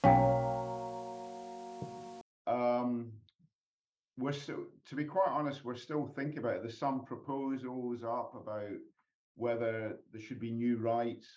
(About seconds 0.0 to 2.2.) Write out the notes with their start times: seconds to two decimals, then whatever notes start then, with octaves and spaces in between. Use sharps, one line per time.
0.04 B1 F#3 A#3 C#4 F5 G5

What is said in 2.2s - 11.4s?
um, we're still to be quite honest we're still thinking about it. There's some proposals up about whether there should be new rights.